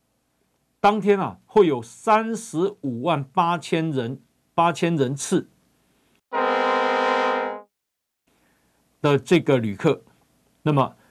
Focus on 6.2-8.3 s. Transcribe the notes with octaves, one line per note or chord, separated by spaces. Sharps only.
G#3 B3 C4 A#4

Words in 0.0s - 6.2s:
当天啊会有三十五万八千人八千人次